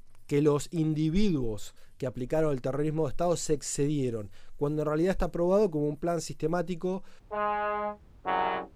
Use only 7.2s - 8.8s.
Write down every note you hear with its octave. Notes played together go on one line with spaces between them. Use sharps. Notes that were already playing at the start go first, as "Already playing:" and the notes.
G#3
C2 F#2 C#3 F#3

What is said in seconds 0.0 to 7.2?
que los individuos que aplicaron el terrorismo de Estado se excedieron cuando en realidad está probado como un plan sistemático